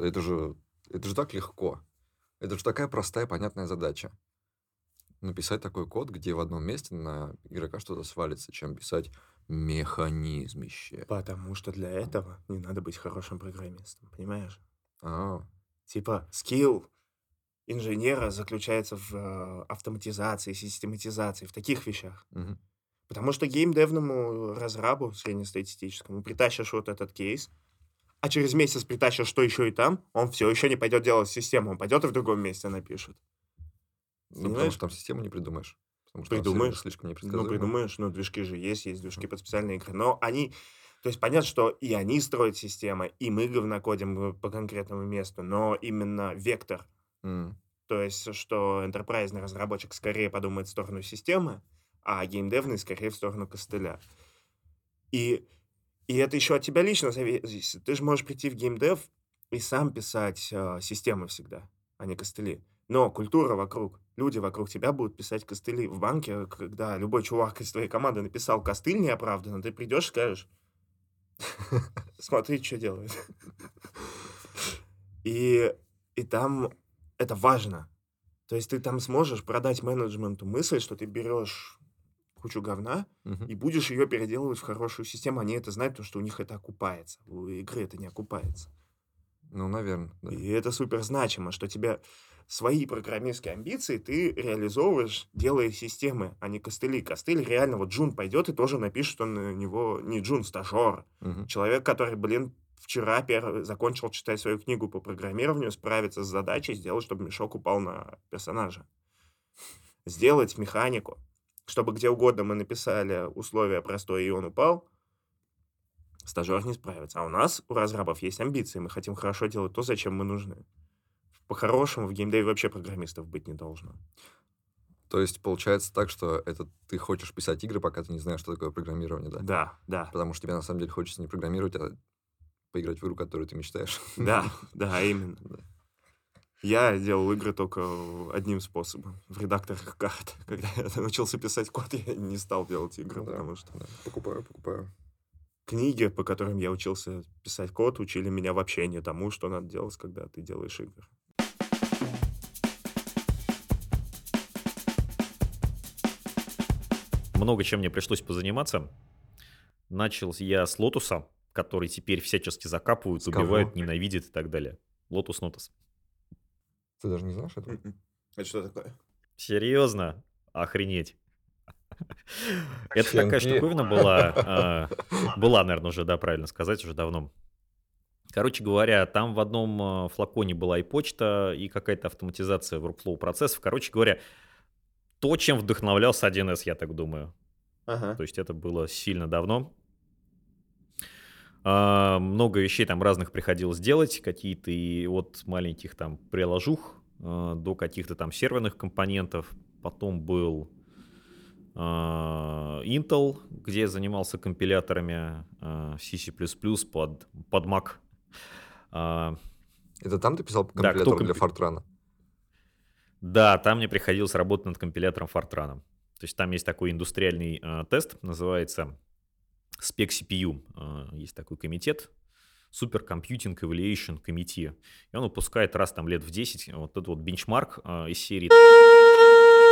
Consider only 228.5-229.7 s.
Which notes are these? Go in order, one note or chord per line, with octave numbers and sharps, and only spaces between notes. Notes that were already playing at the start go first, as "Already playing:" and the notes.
Already playing: A#4
A#4